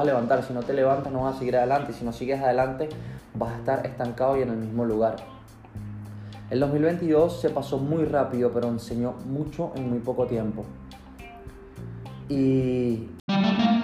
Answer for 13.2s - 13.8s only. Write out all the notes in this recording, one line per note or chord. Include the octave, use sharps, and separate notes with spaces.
G3
A3
A#3